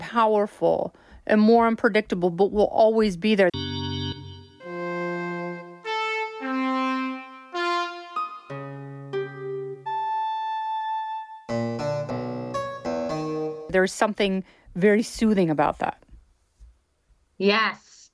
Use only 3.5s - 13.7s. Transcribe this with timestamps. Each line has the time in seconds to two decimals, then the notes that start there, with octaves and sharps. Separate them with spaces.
3.54 F#2 C#3 B3 D4 G4 A#5
4.65 F3 C5
5.85 A4
6.42 C4
7.54 F4
8.16 D#6
8.50 C#3
9.13 G4
9.86 A5
11.49 A#2
11.79 D3
12.09 B1
12.54 C#5
12.85 E2
13.09 D#3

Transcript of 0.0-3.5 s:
powerful and more unpredictable but will always be there.